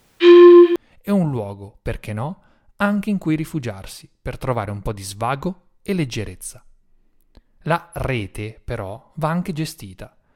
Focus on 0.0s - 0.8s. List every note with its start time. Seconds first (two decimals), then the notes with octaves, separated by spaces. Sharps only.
0.21 F4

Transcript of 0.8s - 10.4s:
e un luogo, perché no, anche in cui rifugiarsi per trovare un po' di svago e leggerezza. La rete, però, va anche gestita.